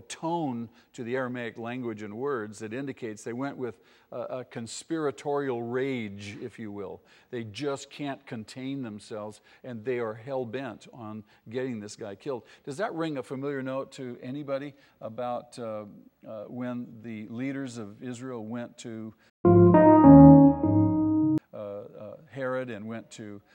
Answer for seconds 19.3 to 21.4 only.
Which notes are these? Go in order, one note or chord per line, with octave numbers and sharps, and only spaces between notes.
G#1 G#2 F3 G#3 F4
D#4
D#2 D#3 A#3 C#4
A#1 G#2 F3 D#4
C#3